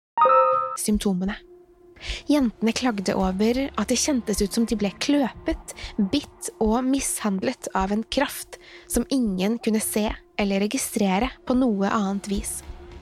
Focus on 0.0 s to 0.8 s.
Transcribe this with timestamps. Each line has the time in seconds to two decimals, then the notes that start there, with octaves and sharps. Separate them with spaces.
0.18 A#5
0.21 D#6
0.25 C5
0.29 E6